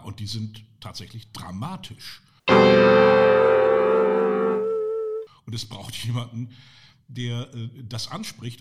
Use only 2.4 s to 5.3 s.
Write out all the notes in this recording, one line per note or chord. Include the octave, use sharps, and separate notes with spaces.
F2 B2 G3 A4 C5